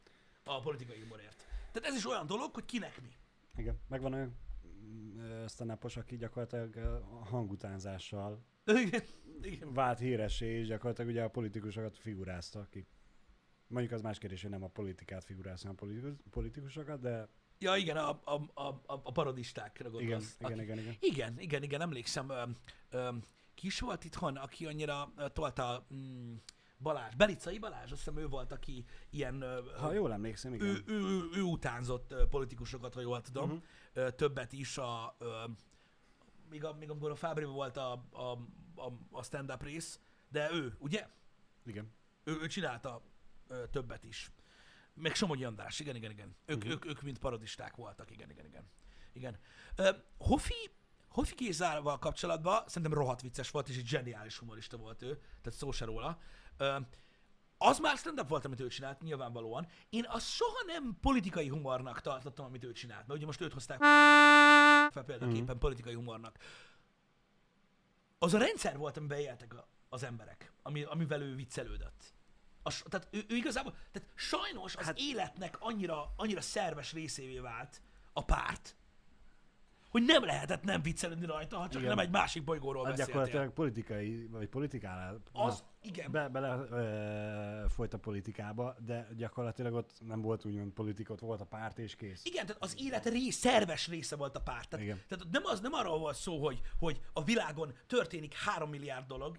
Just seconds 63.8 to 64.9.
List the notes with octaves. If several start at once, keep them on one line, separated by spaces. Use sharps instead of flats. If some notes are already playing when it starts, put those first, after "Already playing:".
D4